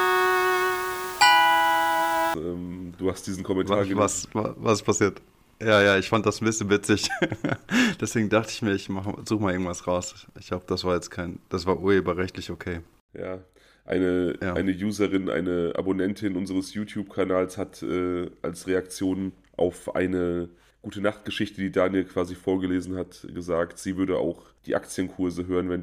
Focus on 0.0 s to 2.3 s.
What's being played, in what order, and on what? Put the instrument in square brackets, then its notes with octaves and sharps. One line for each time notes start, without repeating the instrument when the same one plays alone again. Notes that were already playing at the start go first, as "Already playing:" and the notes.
Already playing: [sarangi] F#4 [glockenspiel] A#5 D#6 G#6
[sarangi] E4 [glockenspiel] G#5 B5 F#6 B6 F#7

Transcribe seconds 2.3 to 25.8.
Ähm, du hast diesen Kommentar was, was, was passiert? Ja, ja, ich fand das ein bisschen witzig. Deswegen dachte ich mir, ich mach, such mal irgendwas raus. Ich glaube, das war jetzt kein, das war urheberrechtlich okay. Ja, eine, ja. eine Userin, eine Abonnentin unseres YouTube-Kanals hat äh, als Reaktion auf eine gute Nachtgeschichte, die Daniel quasi vorgelesen hat, gesagt, sie würde auch die Aktienkurse hören, wenn